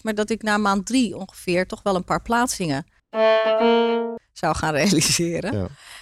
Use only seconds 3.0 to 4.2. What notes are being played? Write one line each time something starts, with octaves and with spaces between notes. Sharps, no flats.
A3
A#3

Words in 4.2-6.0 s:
zou gaan realiseren. Ja.